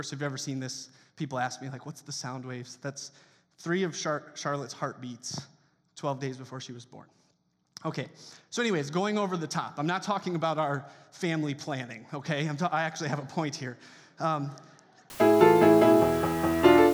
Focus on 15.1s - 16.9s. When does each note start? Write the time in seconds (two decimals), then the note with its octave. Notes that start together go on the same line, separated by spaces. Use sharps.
15.20 A2 E4 G#4
15.40 E3 F4 A4
15.61 A2 E4 G#4
15.81 B2 E4 G#4
16.02 E2
16.23 E2
16.43 E2
16.63 B2 D4 F4
16.78 A4